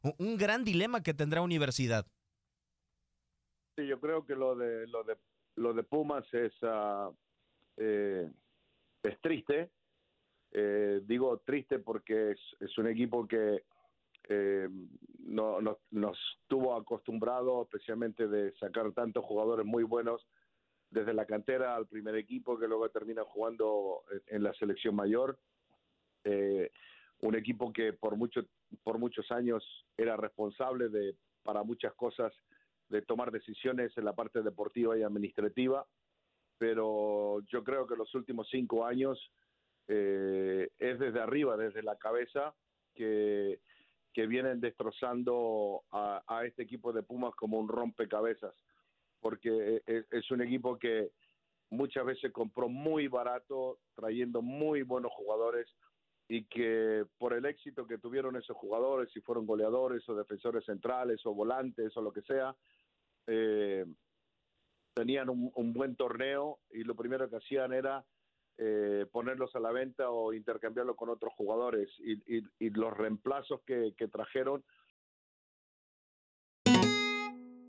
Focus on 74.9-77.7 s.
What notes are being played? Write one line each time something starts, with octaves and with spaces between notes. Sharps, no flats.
B3
F#3
G#4